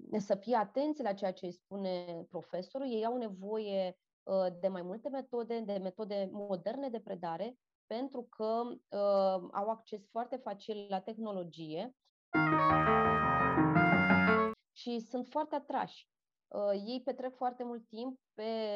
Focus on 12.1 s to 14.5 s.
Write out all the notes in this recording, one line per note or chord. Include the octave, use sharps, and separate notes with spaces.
D#3 F5
D#5
D#4
C#5
D#2 D#5
A3
D#2
F1
F1
D#3
F3 F5
F#2
F#2
A3
C#5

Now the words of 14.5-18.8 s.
și sunt foarte atrași. Uh, ei petrec foarte mult timp pe,